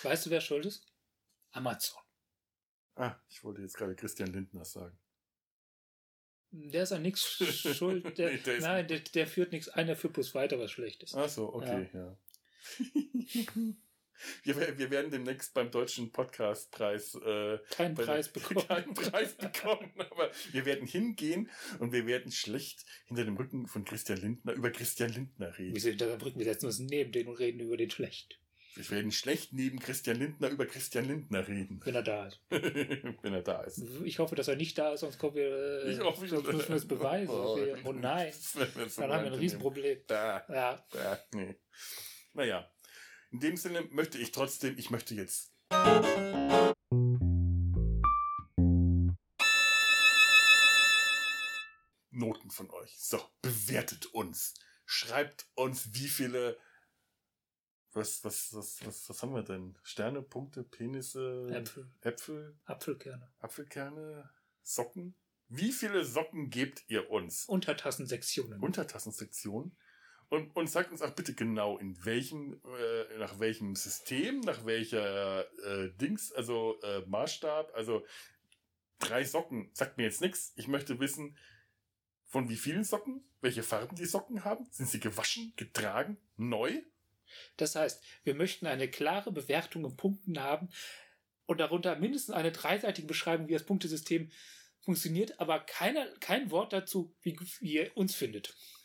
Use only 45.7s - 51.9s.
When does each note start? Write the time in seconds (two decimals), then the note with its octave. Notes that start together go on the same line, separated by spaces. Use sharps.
45.71 F#3 D#5 G5 D#6
45.84 A#2 F3 A3 D4 G#4
46.02 D4 E4 G4 C#5
46.16 G3
46.33 C#2
46.49 F3 F#3 G#3 A3 C#4 F4
46.92 B2
47.21 F2
47.76 A1
48.04 D6
48.59 F2
49.39 E6 A6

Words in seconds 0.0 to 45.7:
Weißt du, wer schuld ist? Amazon. Ah, ich wollte jetzt gerade Christian Lindner sagen. Der ist an nichts schuld. Der, Nee, der nein, der, der führt nichts ein, der führt bloß weiter, was schlecht ist. Ach so, okay, ja. wir, wir werden demnächst beim deutschen Podcastpreis äh, Keinen Preis bekommen. keinen Preis bekommen, aber wir werden hingehen und wir werden schlecht hinter dem Rücken von Christian Lindner über Christian Lindner Wir reden. sind hinter der Brücke, wir setzen uns neben den und reden über den schlecht, Wir werden schlecht neben Christian Lindner über Christian Lindner reden, wenn er da ist. wenn er da ist. Ich hoffe, dass er nicht da ist, sonst kommen wir, äh, Ich hoffe, sonst müssen wir es beweisen. Oh. Oh, wir, oh nein, dann haben wir ein. Riesenproblem. Da, Ja, da, nee. Naja, in dem Sinne möchte ich trotzdem, ich möchte jetzt